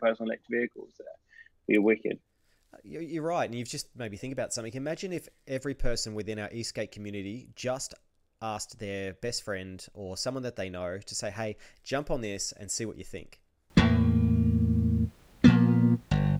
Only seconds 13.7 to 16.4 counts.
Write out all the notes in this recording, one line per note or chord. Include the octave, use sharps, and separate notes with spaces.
E2 A2 A#3
A#2 F3 A#3 B3
G1